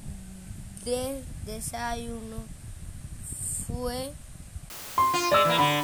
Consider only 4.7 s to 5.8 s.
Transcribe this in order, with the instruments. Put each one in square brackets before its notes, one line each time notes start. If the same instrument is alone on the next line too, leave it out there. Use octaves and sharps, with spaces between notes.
[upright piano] C6
[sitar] F4
[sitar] G#3 [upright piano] D5 E6
[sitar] E3 A#3
[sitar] D3 [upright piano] B5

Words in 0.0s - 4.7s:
de desayuno, fue